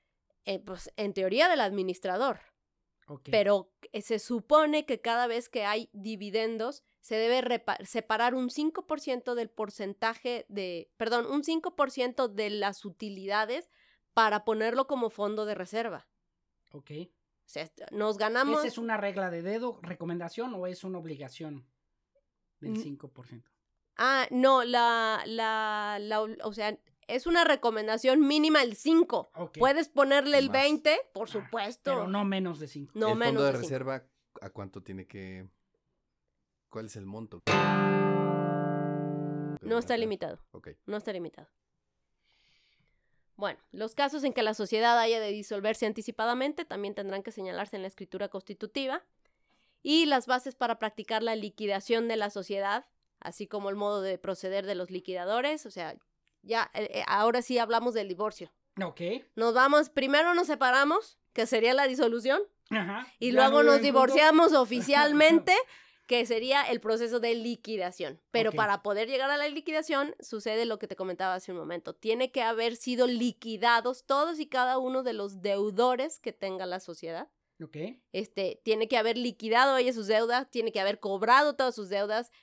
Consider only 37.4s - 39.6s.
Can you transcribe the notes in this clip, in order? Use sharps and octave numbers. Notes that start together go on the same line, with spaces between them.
D3 F3 G3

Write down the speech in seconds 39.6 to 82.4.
que No está limitado. Ok. No está limitado. Bueno, los casos en que la sociedad haya de disolverse anticipadamente también tendrán que señalarse en la escritura constitutiva. Y las bases para practicar la liquidación de la sociedad, así como el modo de proceder de los liquidadores. O sea, ya, eh, eh, ahora sí hablamos del divorcio. Ok. Nos vamos, primero nos separamos, que sería la disolución, Ajá. y luego no nos divorciamos oficialmente, que sería el proceso de liquidación. Pero para poder llegar a la liquidación sucede lo que te comentaba hace un momento. Tiene que haber sido liquidados todos y cada uno de los deudores que tenga la sociedad. Ok. Este, tiene que haber liquidado ella sus deudas, tiene que haber cobrado todas sus deudas,